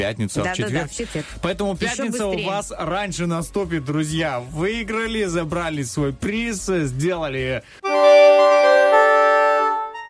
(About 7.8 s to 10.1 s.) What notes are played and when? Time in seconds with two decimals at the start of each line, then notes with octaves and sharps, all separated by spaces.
7.84 G4 D6
7.89 D4
7.94 C6
8.02 D5 D6
8.39 C6
8.51 D6
8.63 C5 C6
8.92 A4 A5
9.94 A#5